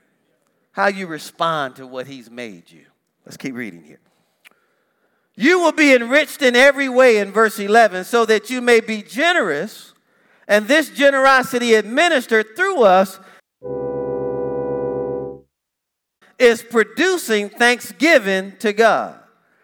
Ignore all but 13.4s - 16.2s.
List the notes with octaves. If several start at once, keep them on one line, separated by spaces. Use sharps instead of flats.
C#2 C3 G4 B4